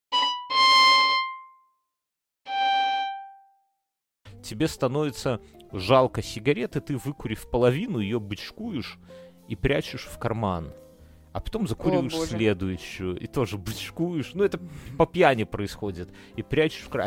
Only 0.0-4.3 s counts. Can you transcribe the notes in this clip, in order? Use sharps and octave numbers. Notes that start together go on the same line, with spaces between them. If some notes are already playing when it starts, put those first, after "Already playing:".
B5
C6
G5